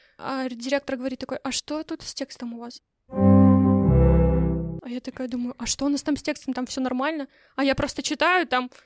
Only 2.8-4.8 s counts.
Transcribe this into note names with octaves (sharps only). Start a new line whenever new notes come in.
G2 G3 C4
C2 C3 E3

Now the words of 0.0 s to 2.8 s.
а директор говорит такой, а что тут с текстом у вас?